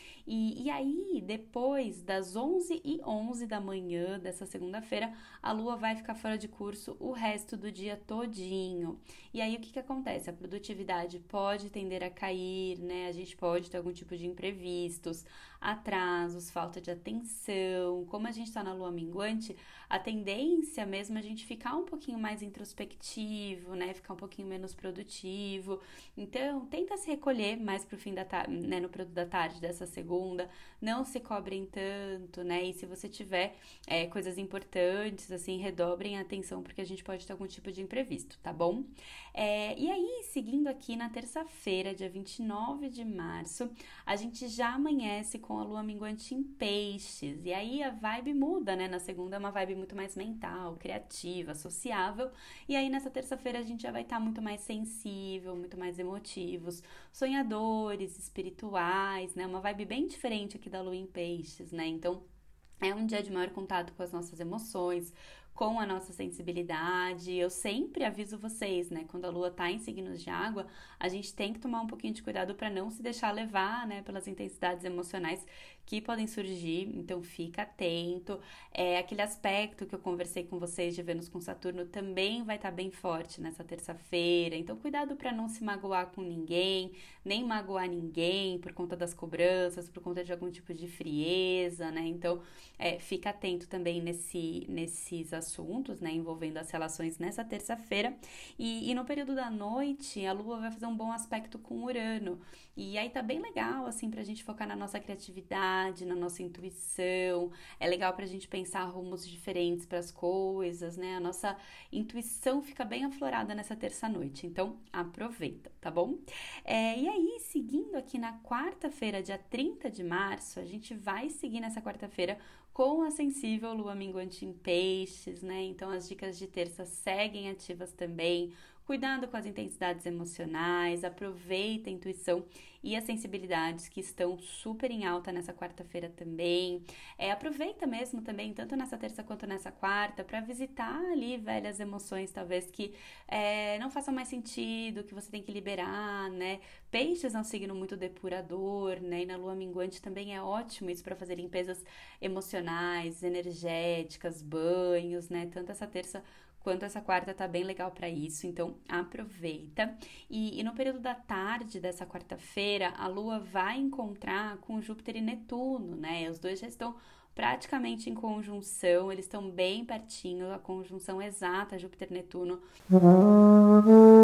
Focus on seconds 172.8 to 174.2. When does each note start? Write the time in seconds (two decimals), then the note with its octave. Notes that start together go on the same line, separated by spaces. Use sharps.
172.90 F#3
173.01 F3
173.11 F#3
173.22 G#3
173.85 A3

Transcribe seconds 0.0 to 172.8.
E, e aí, depois das 11 e 11 da manhã dessa segunda-feira, a Lua vai ficar fora de curso o resto do dia todinho. E aí o que, que acontece? A produtividade pode tender a cair, né? A gente pode ter algum tipo de imprevistos, atrasos, falta de atenção. Como a gente está na lua minguante, a tendência mesmo é a gente ficar um pouquinho mais introspectivo, né? Ficar um pouquinho menos produtivo. Então, tenta se recolher mais pro fim da tarde, né? No período da tarde dessa segunda. Não se cobrem tanto, né? E se você tiver é, coisas importantes, assim, redobrem a atenção, porque a gente pode ter algum tipo de imprevisto, tá bom? É, e aí, seguindo aqui na terça-feira, dia 29 de março, a gente já amanhece com a lua minguante em peixes. E aí a vibe muda, né? Na segunda é uma vibe muito mais mental, criativa, sociável. E aí nessa terça-feira a gente já vai estar tá muito mais sensível, muito mais emotivos, sonhadores, espirituais, né? Uma vibe bem diferente aqui da lua em peixes, né? Então, é um dia de maior contato com as nossas emoções, com a nossa sensibilidade. Eu sempre aviso vocês, né? Quando a lua tá em signos de água, a gente tem que tomar um pouquinho de cuidado para não se deixar levar, né, pelas intensidades emocionais que podem surgir. Então, fica atento. É aquele aspecto que eu conversei com vocês de Vênus com Saturno também vai estar tá bem forte nessa terça-feira. Então, cuidado para não se magoar com ninguém, nem magoar ninguém por conta das cobranças, por conta de algum tipo de frieza, né? Então, é, fica atento também nesse, nesses né, envolvendo as relações nessa terça-feira. E, e, no período da noite, a Lua vai fazer um bom aspecto com Urano. E aí tá bem legal, assim, pra gente focar na nossa criatividade, na nossa intuição. É legal pra gente pensar rumos diferentes para as coisas, né? A nossa intuição fica bem aflorada nessa terça-noite. Então, aproveita, tá bom? É, e aí, seguindo aqui na quarta-feira, dia 30 de março, a gente vai seguir nessa quarta-feira com a sensível lua minguante em peixes, né? Então as dicas de terça seguem ativas também. Cuidado com as intensidades emocionais, aproveita a intuição e as sensibilidades que estão super em alta nessa quarta-feira também. É, aproveita mesmo também, tanto nessa terça quanto nessa quarta, para visitar ali velhas emoções, talvez que é, não façam mais sentido, que você tem que liberar, né? Peixes é um signo muito depurador, né? E na lua minguante também é ótimo isso para fazer limpezas emocionais, energéticas, banhos, né? Tanto essa terça quanto essa quarta tá bem legal para isso, então aproveita. E, e, no período da tarde dessa quarta-feira, a Lua vai encontrar com Júpiter e Netuno, né? Os dois já estão praticamente em conjunção, eles estão bem pertinho, a conjunção exata Júpiter-Netuno,